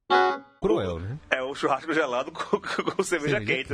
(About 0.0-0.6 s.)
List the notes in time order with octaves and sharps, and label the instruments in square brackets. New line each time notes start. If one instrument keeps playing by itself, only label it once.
[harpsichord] C#4 G#4 B4 [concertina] F#4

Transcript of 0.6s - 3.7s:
cruel, né? É o churrasco gelado com, com cerveja Cerveja quente,